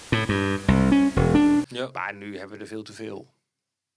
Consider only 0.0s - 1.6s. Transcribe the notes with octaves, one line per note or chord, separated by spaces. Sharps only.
A2
G2
C2
C#4
E1
D4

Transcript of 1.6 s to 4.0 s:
Ja. Maar nu hebben we er veel te veel.